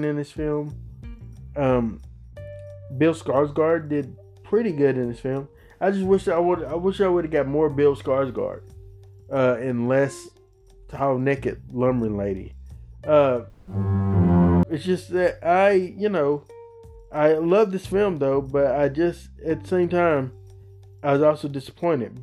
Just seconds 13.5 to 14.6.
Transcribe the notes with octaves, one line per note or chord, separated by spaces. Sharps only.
G2
F2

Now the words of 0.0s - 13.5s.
in this film. Um, Bill Skarsgård did pretty good in this film. I just wish I would. I wish I would have got more Bill Skarsgård uh, and less tall naked lumbering lady. Uh,